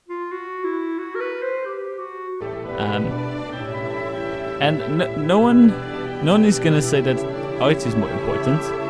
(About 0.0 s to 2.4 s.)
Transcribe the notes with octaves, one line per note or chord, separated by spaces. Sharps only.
F4
F#4
E4
F#4
A#4
B4
C5
G4
F#4